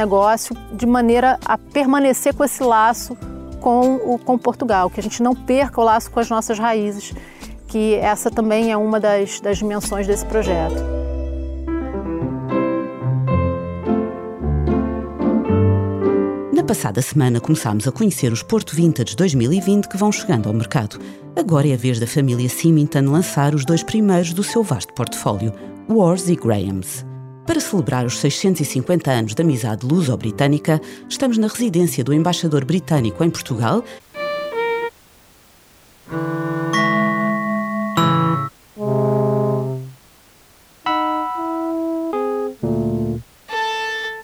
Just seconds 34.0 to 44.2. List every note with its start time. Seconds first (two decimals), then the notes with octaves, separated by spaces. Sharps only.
34.16 D5
34.55 A#4
36.07 D3 E3
36.73 G#3 E5 C#6 A#6 B6
37.97 A2 C#3 E3 E6
38.79 C3 G#3
40.86 D#4 F#5 B5 E6
41.37 E4
42.13 C4 G#4
42.63 D2 A#2 A3
43.49 A4 A5